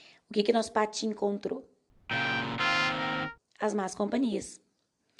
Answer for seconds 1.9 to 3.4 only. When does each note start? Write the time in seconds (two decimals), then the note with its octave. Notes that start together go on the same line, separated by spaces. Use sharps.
2.11 A#2 C#3 G5
2.60 D#3 A#3 C4 F4
2.98 A#4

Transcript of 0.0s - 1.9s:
O que, que nosso patinho encontrou?